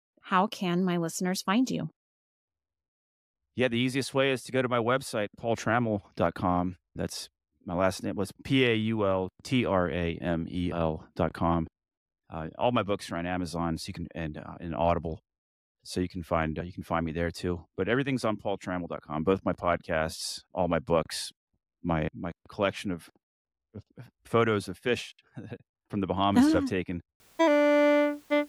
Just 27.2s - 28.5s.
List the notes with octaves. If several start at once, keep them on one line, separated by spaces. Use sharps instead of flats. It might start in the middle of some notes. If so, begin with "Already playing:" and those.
E4
D4
D4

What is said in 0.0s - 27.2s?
how can my listeners find you? Yeah, the easiest way is to go to my website, paultrammell.com. That's my last name was P A U L T R A M E L dot com. Uh, all my books are on Amazon, so you can and uh, and Audible, so you can find uh, you can find me there too. But everything's on paultrammell.com. Both my podcasts, all my books, my my collection of of photos of fish from the Bahamas that I've taken,